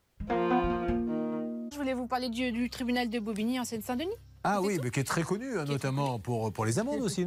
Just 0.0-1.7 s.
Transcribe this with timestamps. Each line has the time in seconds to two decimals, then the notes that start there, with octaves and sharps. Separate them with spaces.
0.20 G#3
0.30 F3 A#3
0.50 B3
0.64 B3
0.70 A#3
0.88 A#3
1.08 D#3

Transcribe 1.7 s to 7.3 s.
Je voulais vous parler du, du tribunal de Bobigny en Seine-Saint-Denis. Ah oui, mais qui est très connu, hein, très notamment pour, pour les amendes aussi,